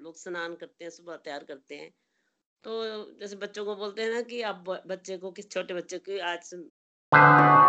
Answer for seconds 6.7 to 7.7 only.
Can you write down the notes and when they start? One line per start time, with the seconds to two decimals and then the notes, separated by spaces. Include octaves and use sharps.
7.12 D3 B4 C5 D#5 G#5
7.38 F#4 D5